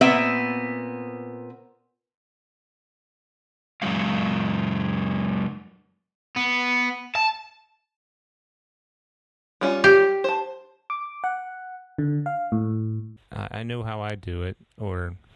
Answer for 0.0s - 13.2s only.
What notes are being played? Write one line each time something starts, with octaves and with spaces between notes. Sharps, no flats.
A#2 B3 C4 E5
F#2 C#3 F#3 G#3 F5
B3
A5
G3 C#4 F4
G4
C5 A5
D6
F#5
D3
F5
A2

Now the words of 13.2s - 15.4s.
I I know how I do it, or